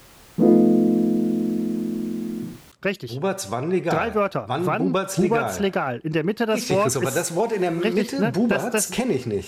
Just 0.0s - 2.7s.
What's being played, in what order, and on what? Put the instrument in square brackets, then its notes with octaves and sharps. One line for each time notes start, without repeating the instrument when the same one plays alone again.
[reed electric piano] F3 A3 B3 D#4 F4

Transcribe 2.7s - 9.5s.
Richtig. Bubatz, wann legal? Drei Wörter. Wann, wann Bubatz legal? Bubatz legal. In der Mitte das richtig, Wort. aber das Wort in der richtig, Mitte, ne? Bubatz, kenne ich nicht.